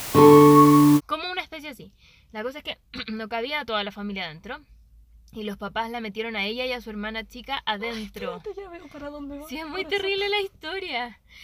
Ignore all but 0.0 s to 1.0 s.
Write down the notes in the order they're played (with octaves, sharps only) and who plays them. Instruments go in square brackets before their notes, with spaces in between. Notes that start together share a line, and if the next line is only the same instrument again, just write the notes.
[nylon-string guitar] D3 A4 [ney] C#6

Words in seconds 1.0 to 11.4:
Como una especie así. La cosa es que no cabía toda la familia adentro. Y los papás la metieron a ella y a su hermana chica adentro. Espérate, ya veo para dónde va. Sí, es muy terrible la historia.